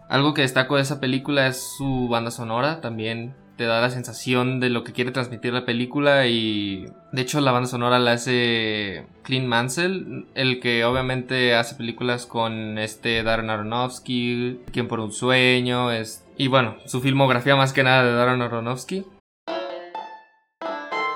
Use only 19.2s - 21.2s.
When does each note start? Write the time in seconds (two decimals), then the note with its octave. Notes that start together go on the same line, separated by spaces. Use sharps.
19.48 E4 F4 C#5
19.70 F3
19.95 A5
20.61 D4 E4
20.92 D#3 A4 C6